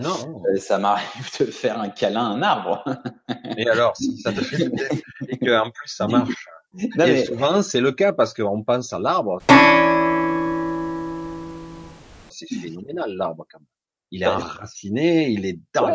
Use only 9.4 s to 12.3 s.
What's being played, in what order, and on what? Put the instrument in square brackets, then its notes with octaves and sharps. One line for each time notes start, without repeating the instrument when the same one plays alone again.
[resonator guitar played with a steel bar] E3 C#4 D4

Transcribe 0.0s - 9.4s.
Non. Euh, ça m'arrive de faire un câlin à un arbre. et alors, si ça te fait et que en plus ça marche. Non, et mais... souvent, c'est le cas parce qu'on pense à l'arbre.